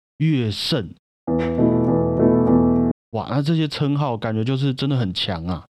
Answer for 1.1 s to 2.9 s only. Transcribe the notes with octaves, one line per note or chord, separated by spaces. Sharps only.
E2
B2 A3 E4
E2
B2 A3 E4
E2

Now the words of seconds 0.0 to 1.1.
乐圣，